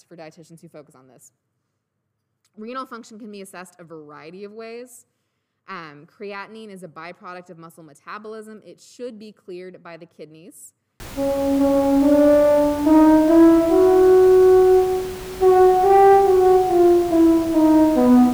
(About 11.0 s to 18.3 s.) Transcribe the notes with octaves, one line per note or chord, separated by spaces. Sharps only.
C#4
C#4
D4
D#4
E4
F#4
F#4
G4
F#4
F4
E4
D#4
B3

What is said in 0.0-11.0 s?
for dietitians who focus on this. Renal function can be assessed a variety of ways. Um, creatinine is a byproduct of muscle metabolism. It should be cleared by the kidneys.